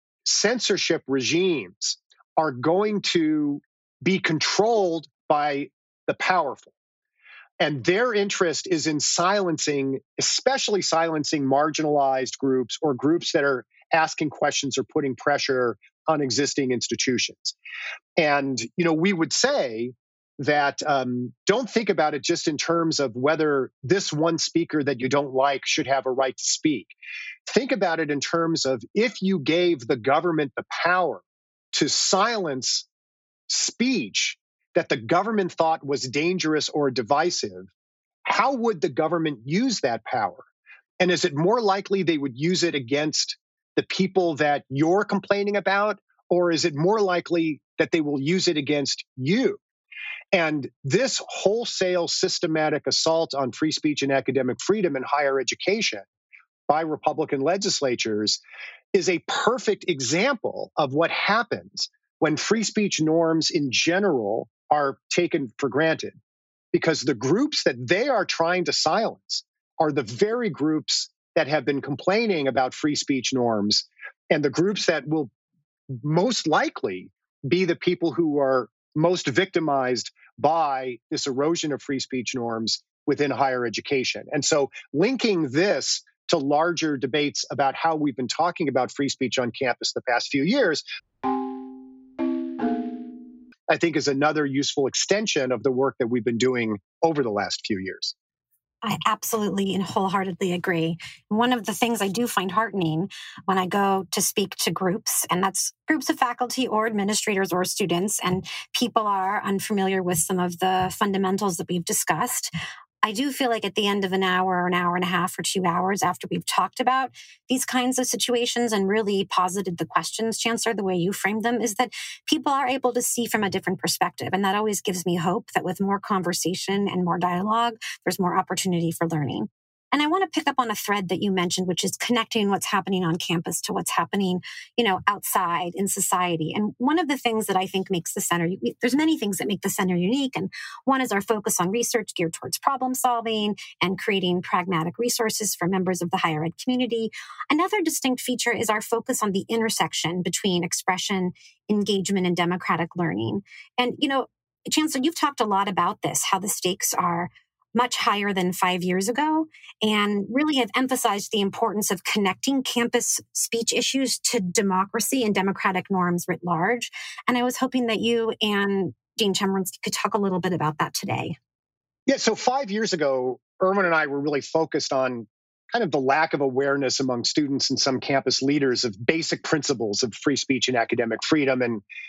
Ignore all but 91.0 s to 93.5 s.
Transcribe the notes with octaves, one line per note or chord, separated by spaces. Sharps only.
C4 G4 G5 G#5 C6
C4 E4 D#5
A#3 B3 D#4 G#4 A4 F5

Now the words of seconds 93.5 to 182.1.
I think is another useful extension of the work that we've been doing over the last few years. I absolutely and wholeheartedly agree. One of the things I do find heartening when I go to speak to groups, and that's groups of faculty or administrators or students, and people are unfamiliar with some of the fundamentals that we've discussed, I do feel like at the end of an hour or an hour and a half or two hours after we've talked about these kinds of situations and really posited the questions, Chancellor, the way you framed them, is that people are able to see from a different perspective. And that always gives me hope that with more conversation and more dialogue, there's more opportunity for learning. And I want to pick up on a thread that you mentioned, which is connecting what's happening on campus to what's happening, you know, outside in society. And one of the things that I think makes the center, there's many things that make the center unique. And one is our focus on research geared towards problem solving and creating pragmatic resources for members of the higher ed community. Another distinct feature is our focus on the intersection between expression, engagement, and democratic learning. And, you know, Chancellor, you've talked a lot about this, how the stakes are much higher than five years ago and really have emphasized the importance of connecting campus speech issues to democracy and democratic norms writ large. And I was hoping that you and Dean Chemerinsky could talk a little bit about that today. Yeah, so five years ago, Erwin and I were really focused on kind of the lack of awareness among students and some campus leaders of basic principles of free speech and academic freedom. And